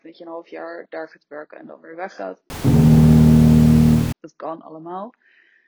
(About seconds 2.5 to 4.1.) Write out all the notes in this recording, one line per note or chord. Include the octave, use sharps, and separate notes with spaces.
D#2 A#2 C#3